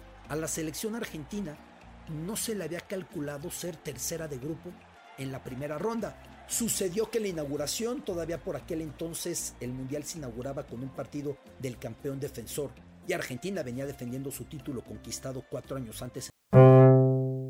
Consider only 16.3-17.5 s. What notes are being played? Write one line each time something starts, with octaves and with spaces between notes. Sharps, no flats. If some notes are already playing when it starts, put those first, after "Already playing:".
C3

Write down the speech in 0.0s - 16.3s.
a la selección argentina no se le había calculado ser tercera de grupo en la primera ronda. Sucedió que la inauguración, todavía por aquel entonces el Mundial se inauguraba con un partido del campeón defensor y Argentina venía defendiendo su título conquistado cuatro años antes